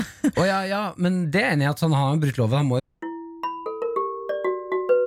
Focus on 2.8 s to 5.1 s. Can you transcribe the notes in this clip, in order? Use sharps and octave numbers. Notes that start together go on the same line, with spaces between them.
E4
B5
A4
A#4
G4
D5
F#4
F#4
B4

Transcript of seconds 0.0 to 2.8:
Og ja, ja, men det er enig i at han har brutt loven, han må